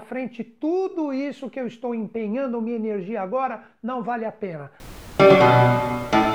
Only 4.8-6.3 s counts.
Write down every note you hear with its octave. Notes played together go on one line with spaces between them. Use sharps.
G3
F#3
B2
A2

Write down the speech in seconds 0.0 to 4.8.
frente tudo isso que eu estou empenhando minha energia agora não vale a pena.